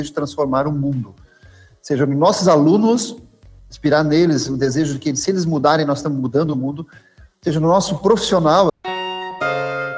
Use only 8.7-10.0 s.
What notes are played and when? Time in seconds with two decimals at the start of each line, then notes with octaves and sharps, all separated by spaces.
8.85 F#3 F#4 A#5
9.41 C#3 A4 C5 D#5 F5